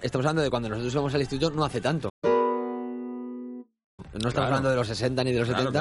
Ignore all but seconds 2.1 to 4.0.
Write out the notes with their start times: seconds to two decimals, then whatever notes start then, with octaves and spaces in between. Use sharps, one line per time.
2.23 B3 F#4 G#4 A#4 B4 D5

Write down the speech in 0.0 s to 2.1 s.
Estamos hablando de cuando nosotros íbamos al instituto no hace tanto.